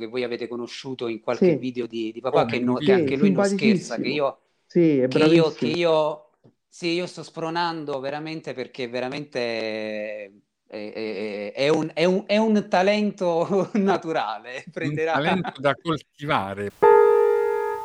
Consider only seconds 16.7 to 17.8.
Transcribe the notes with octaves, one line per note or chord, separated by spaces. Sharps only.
G#4 A#4 A5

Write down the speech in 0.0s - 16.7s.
che voi avete conosciuto in qualche sì. video di, di papà, oh, che, no, che, anche lui non scherza, che io, sì, che io, che io, sì, io sto spronando veramente perché veramente è, è, è, un, un, è, un, talento naturale. Prenderà... Un talento da coltivare